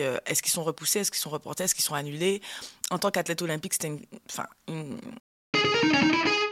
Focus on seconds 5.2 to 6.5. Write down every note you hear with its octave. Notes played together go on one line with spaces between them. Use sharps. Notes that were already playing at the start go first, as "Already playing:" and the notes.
G#4
G#4
A#4
D#4
C#4
D#4
E4
G#4